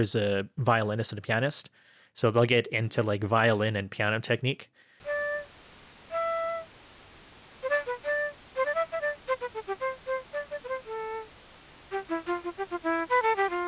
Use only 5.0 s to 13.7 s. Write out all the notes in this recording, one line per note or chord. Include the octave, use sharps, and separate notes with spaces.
D5
E5
C5
D5
B4
D5
C5
D5
E5
E5
D5
C5
B4
A4
G4
C5
C5
D5
D5
B4
C5
A4
G4
E4
F4
F4
G4
F4
E4
B4
A4
G4
F4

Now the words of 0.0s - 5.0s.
is a violinist and a pianist so they'll get into like violin and piano technique